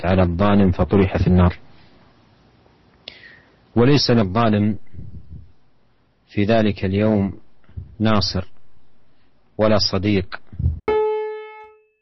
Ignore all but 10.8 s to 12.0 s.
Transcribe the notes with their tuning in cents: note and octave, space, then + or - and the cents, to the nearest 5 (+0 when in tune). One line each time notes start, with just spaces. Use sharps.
A4 -40